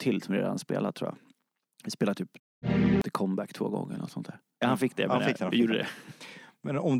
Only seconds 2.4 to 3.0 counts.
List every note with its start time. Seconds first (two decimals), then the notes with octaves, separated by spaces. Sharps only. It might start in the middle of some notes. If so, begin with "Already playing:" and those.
2.62 E2 B2 G3 A#3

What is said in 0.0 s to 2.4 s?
till som vi redan spelat tror jag. Vi spelade typ